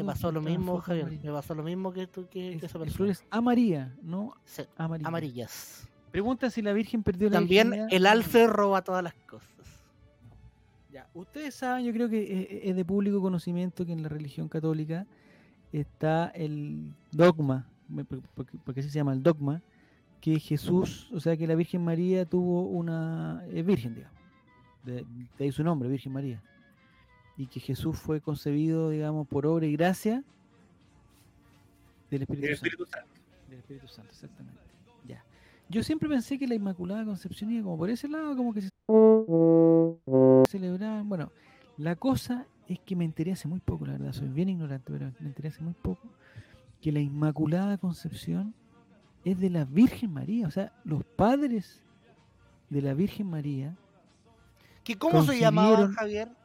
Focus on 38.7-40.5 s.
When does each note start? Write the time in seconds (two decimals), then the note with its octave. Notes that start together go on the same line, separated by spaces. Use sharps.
38.89 A3
39.29 E3
40.10 C3